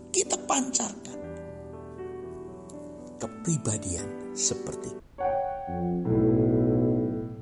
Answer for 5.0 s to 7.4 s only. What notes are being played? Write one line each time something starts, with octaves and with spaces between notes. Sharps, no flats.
C#5 F#5 G5
F2
B1 A2 E4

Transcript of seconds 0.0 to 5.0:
Kita pancarkan kepribadian seperti